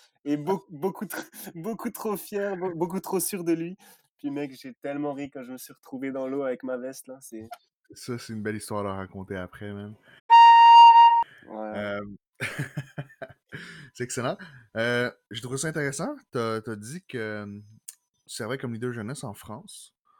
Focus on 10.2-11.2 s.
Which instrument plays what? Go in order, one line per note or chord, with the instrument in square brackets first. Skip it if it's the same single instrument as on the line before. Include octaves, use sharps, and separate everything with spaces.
[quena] A#5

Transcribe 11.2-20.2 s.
Ouais. Euh, c'est excellent. Euh, J'ai trouvé ça intéressant. Tu as, dit que euh, tu servais comme leader jeunesse en France.